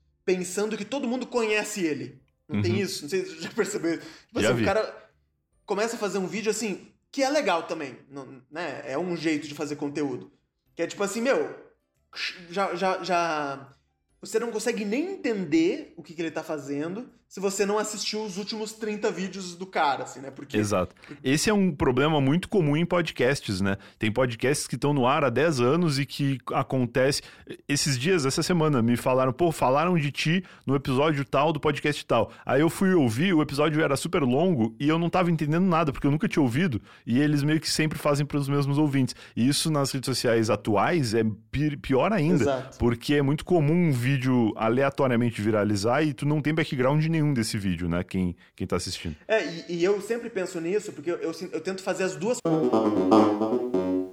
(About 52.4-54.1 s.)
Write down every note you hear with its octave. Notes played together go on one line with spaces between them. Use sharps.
E3
D#3
B2
A2
G#2
F#2
A2
G#2
A2
B2
F#2